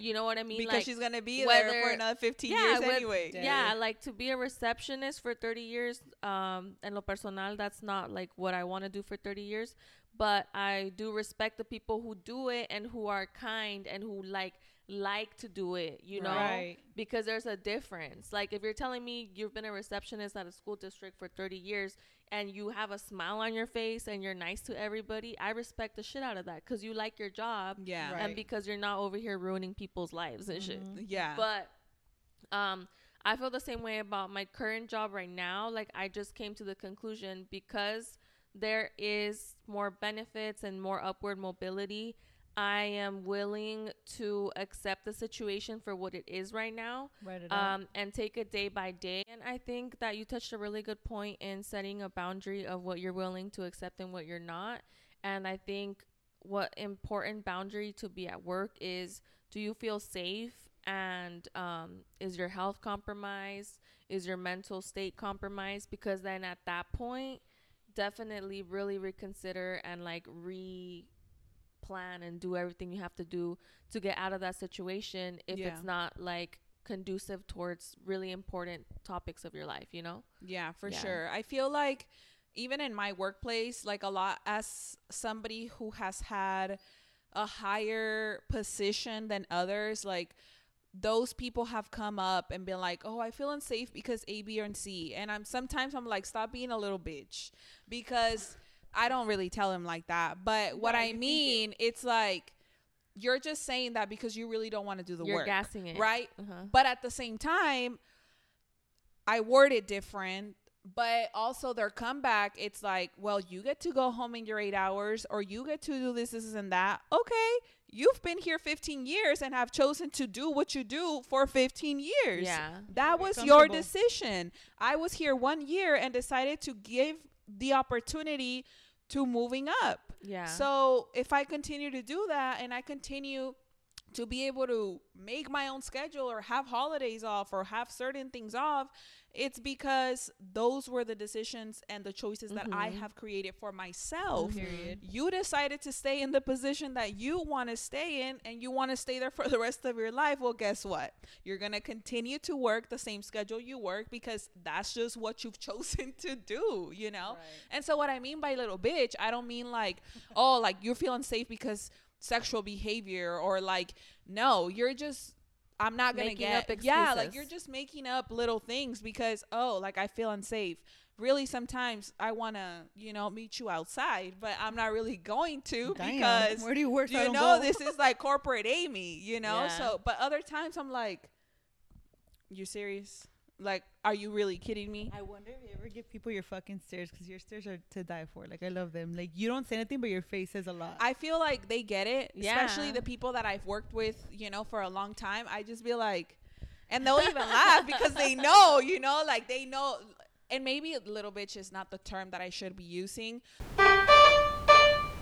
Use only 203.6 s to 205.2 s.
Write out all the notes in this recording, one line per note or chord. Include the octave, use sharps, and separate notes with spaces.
G4
D5
D5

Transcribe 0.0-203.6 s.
You know what I mean? because Like, she's gonna be there for another 15 years with- anyway. Yeah, like to be a receptionist for 30 years, um, en lo personal, that's not like what I want to do for 30 years. But I do respect the people who do it and who are kind and who like like to do it, you know? Right. Because there's a difference. Like if you're telling me you've been a receptionist at a school district for 30 years and you have a smile on your face and you're nice to everybody, I respect the shit out of that because you like your job. Yeah. And because you're not over here ruining people's lives and shit. Yeah. But um I feel the same way about my current job right now. Like I just came to the conclusion because there is more benefits and more upward mobility, I am willing to accept the situation for what it is right now. Write it out. um, and take it day by day. And I think that you touched a really good point in setting a boundary of what you're willing to accept and what you're not. And I think what important boundary to be at work is do you feel safe and um, is your health compromised is your mental state compromised because then at that point definitely really reconsider and like re plan and do everything you have to do to get out of that situation if Yeah. it's not like conducive towards really important topics of your life, you know? Yeah, for Yeah. sure. I feel like even in my workplace, like a lot as somebody who has had a higher position than others, like those people have come up and been like, "Oh, I feel unsafe because A, B, and C." And I'm sometimes I'm like, "Stop being a little bitch," because I don't really tell him like that. But what I mean, it's like you're just saying that because you really don't want to do the You're work, gassing it. right? Uh-huh. But at the same time, I word it different, but also their comeback, it's like, well, you get to go home in your eight hours, or you get to do this, this, and that. Okay, you've been here 15 years and have chosen to do what you do for 15 years. Yeah. That was your decision. I was here one year and decided to give the opportunity to moving up. Yeah. So if I continue to do that and I continue to be able to make my own schedule or have holidays off or have certain things off, it's because those were the decisions and the choices that I mm-hmm. have created for myself. Mm-hmm. Period. You decided to stay in the position that you want to stay in and you want to stay there for the rest of your life. Well, guess what? You're going to continue to work the same schedule you work because that's just what you've chosen to do, you know? Right. And so what I mean by little bitch, I don't mean like, oh, like you're feeling safe because sexual behavior or like no, you're just I'm not gonna Making get up yeah, like you're just making up little things because oh, like I feel unsafe. Really, sometimes I wanna you know meet you outside, but I'm not really going to Damn. because Where do you work You know, this is like corporate Amy, you know. Yeah. So, but other times I'm like, you serious? Like, are you really kidding me? I wonder if you ever give people your fucking stares because your stares are to die for. Like I love them. Like you don't say anything, but your face says a lot. I feel like they get it, Yeah. especially the people that I've worked with, you know, for a long time. I just be like, and they'll even laugh because they know, you know, like they know. And maybe little bitch is not the term that I should be using,